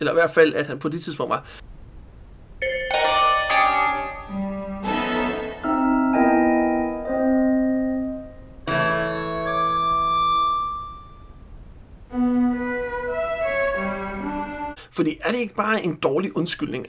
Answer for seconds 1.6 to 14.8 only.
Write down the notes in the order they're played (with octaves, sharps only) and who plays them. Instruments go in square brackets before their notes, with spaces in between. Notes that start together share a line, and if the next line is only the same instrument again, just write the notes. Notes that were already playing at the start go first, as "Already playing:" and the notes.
[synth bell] C5 A6 C#7
[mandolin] A#4 F#5 [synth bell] D#5 G5
[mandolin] D5
[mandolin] C#4 D4 G4 [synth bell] D#6
[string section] G3
F3 B3 C#4 D#4 A4 E5
[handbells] C4 D#4 E5 E6 F6
B3 E4 A#4 D#5 G5 G#5
C4 C5 D#5
[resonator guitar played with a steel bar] E3 A3 [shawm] C#5
[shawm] D6
[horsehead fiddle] B3
B4
E5
C#5
G3
D4